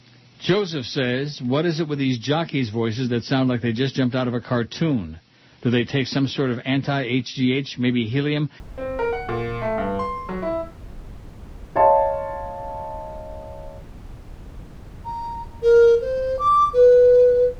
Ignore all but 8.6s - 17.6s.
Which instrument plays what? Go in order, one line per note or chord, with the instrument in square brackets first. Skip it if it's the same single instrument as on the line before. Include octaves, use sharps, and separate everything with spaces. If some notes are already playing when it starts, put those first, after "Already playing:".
[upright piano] C4
A#4
F#5
A#2
A3
G2
C6
F#3
E4
C#5 D#5 F5 A5 C6
[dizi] A#5
A#4
C5
D6
B4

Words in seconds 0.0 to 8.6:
Joseph says, "What is it with these jockeys' voices that sound like they just jumped out of a cartoon? Do they take some sort of anti-HGH, maybe helium?